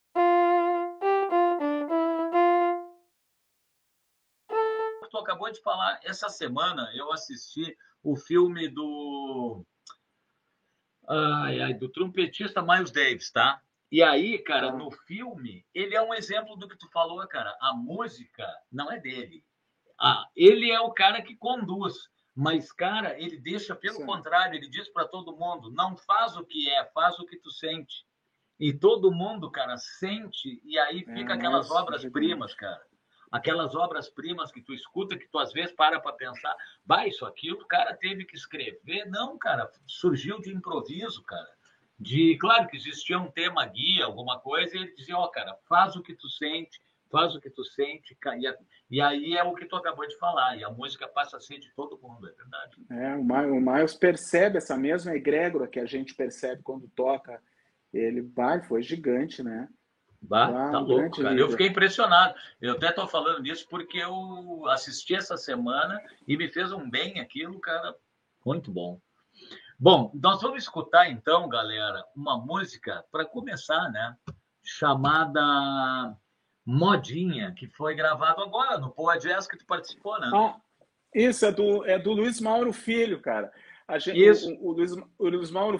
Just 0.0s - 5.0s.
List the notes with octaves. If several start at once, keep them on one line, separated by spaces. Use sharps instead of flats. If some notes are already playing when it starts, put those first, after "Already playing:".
F4
G4
F4
D4
E4
F4
A4